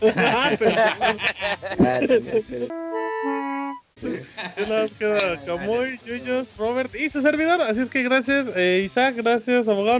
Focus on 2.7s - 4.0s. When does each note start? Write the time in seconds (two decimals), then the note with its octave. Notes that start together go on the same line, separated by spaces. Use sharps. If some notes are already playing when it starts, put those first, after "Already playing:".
Already playing: E4
2.91 A4 B5
3.22 C#4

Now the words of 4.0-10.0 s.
más queda Camuy, Yuyos, Robert y su servidor. Así es que gracias, eh, Isaac, gracias, abogado.